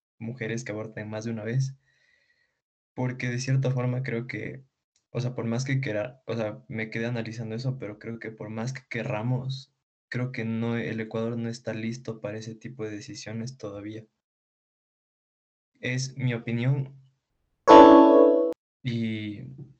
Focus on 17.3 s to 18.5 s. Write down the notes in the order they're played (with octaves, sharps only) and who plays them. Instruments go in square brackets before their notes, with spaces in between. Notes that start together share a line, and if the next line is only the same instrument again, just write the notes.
[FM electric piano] C#4 D4 E4 A4 B4 C#5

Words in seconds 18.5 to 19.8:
y,